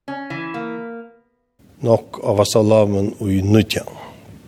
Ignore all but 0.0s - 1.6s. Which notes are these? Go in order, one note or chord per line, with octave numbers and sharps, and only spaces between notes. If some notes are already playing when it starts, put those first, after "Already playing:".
C#4
E3
A#3